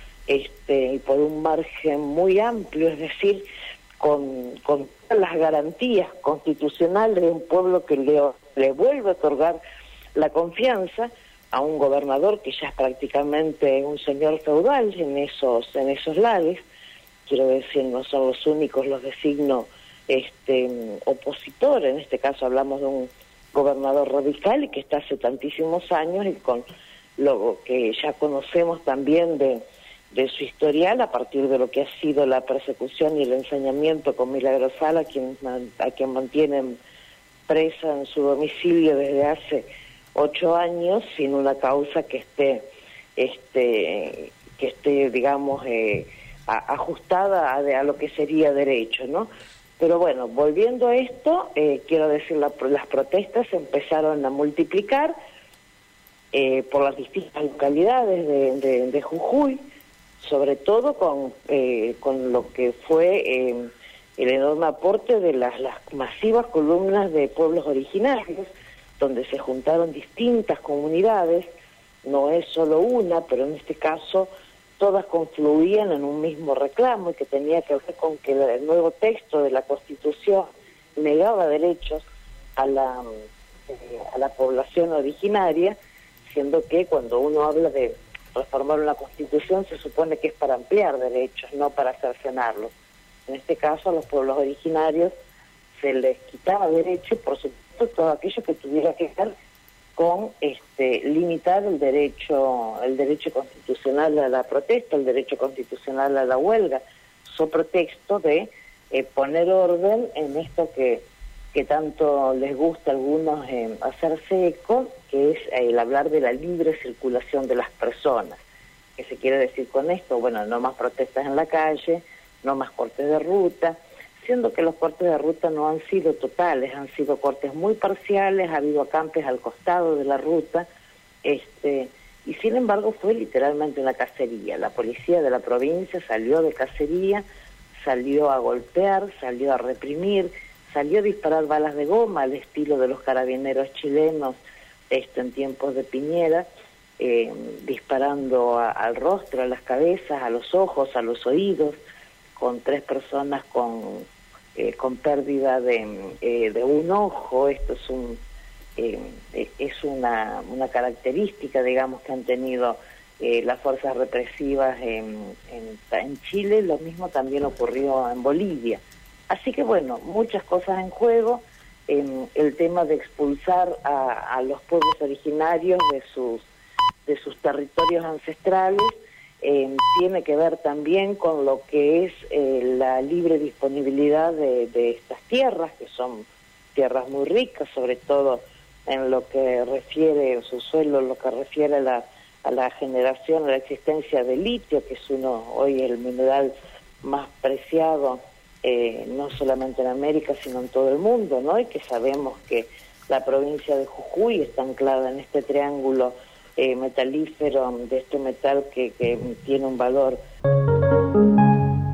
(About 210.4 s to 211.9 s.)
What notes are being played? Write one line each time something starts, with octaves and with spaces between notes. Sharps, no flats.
C#3 C#5
F#2 A#4
C#5
C#4 A#4
G#3 G#4
C#3 G#5
F#2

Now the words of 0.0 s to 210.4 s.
este, y por un margen muy amplio, es decir, con, con todas las garantías constitucionales de un pueblo que le, le vuelve a otorgar la confianza a un gobernador que ya es prácticamente un señor feudal en esos, en esos lares, quiero decir, no son los únicos los de signo este, opositor, en este caso hablamos de un gobernador radical y que está hace tantísimos años y con lo que ya conocemos también de, de su historial a partir de lo que ha sido la persecución y el ensañamiento con Milagrosal a quien, a quien mantienen presa en su domicilio desde hace ocho años sin una causa que esté, este, que esté, digamos, eh, ajustada a, lo que sería derecho, ¿no? Pero bueno, volviendo a esto, eh, quiero decir, la, las protestas empezaron a multiplicar eh, por las distintas localidades de, de, Jujuy, sobre todo con, eh, con lo que fue el enorme aporte de las, las masivas columnas de pueblos originarios, donde se juntaron distintas comunidades, no es solo una, pero en este caso todas confluían en un mismo reclamo y que tenía que ver con que el nuevo texto de la Constitución negaba derechos a la, eh, a la población originaria, siendo que cuando uno habla de reformar una Constitución se supone que es para ampliar derechos, no para cercenarlos. En este caso a los pueblos originarios se les quitaba derecho, por supuesto todo aquello que tuviera que ver con este, limitar el derecho, el derecho constitucional a la protesta, el derecho constitucional a la huelga, so pretexto de eh, poner orden en esto que, que tanto les gusta a algunos eh, hacerse eco, que es el hablar de la libre circulación de las personas. ¿Qué se quiere decir con esto? Bueno, no más protestas en la calle, no más cortes de ruta, siendo que los cortes de ruta no han sido totales, han sido cortes muy parciales, ha habido acampes al costado de la ruta, este, y sin embargo fue literalmente una cacería. La policía de la provincia salió de cacería, salió a golpear, salió a reprimir, salió a disparar balas de goma al estilo de los carabineros chilenos este, en tiempos de Piñera, eh, disparando al rostro, a las cabezas, a los ojos, a los oídos, con tres personas con eh, con pérdida de, eh, de, un ojo, esto es eh, es una, una característica, digamos, que han tenido las fuerzas represivas en, en, Chile, lo mismo también ocurrió en Bolivia. Así que bueno, muchas cosas en juego, el tema de expulsar a, a los pueblos originarios de sus, de sus territorios ancestrales, eh, tiene que ver también con lo que es eh, la libre disponibilidad de, estas tierras, que son tierras muy ricas, sobre todo en lo que refiere, en su suelo, lo que refiere a la, a la generación, a la existencia de litio, que es uno hoy el mineral más preciado, eh, no solamente en América, sino en todo el mundo, ¿no? Y que sabemos que la provincia de Jujuy está anclada en este triángulo eh, metalífero de este metal que, que, tiene un valor